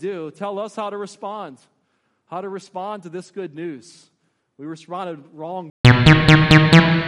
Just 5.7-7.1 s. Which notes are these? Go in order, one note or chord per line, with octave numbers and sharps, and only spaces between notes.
B2
D#3
D#3
D#3
E3